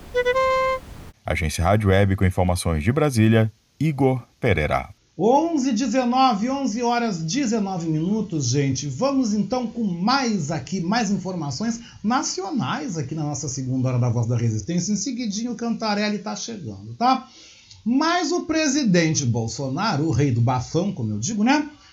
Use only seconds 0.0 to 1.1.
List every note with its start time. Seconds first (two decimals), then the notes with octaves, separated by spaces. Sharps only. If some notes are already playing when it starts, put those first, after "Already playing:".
0.14 B4
0.24 B4
0.34 C5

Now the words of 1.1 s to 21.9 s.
Agência Rádio Web com informações de Brasília, Igor Pereira. 11 19 11 horas 19 minutos, gente. Vamos então com mais aqui, mais informações nacionais aqui na nossa segunda hora da Voz da Resistência. Em seguidinho o Cantarelli tá chegando, tá? Mas o presidente Bolsonaro, o rei do bafão, como eu digo, né?